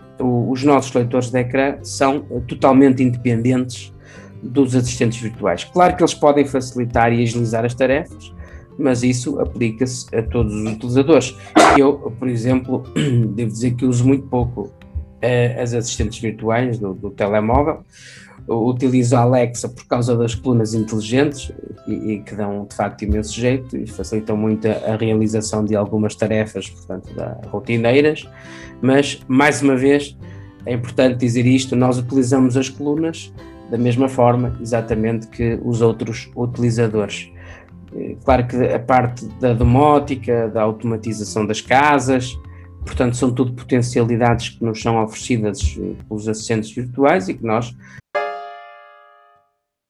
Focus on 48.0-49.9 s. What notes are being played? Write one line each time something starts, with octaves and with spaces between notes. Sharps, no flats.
G#4 D5 F5 G#5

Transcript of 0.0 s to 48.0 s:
o, os nossos leitores de ecrã são totalmente independentes dos assistentes virtuais. Claro que eles podem facilitar e agilizar as tarefas, mas isso aplica-se a todos os utilizadores. Eu, por exemplo, devo dizer que uso muito pouco as assistentes virtuais do, do telemóvel. Utilizo a Alexa por causa das colunas inteligentes e, e, que dão de facto imenso jeito e facilitam muito a, a realização de algumas tarefas, portanto, da, rotineiras. Mas, mais uma vez, é importante dizer isto: nós utilizamos as colunas da mesma forma, exatamente, que os outros utilizadores. Claro que a parte da domótica, da automatização das casas, Portanto, são tudo potencialidades que nos são oferecidas eh, pelos assistentes virtuais e que nós,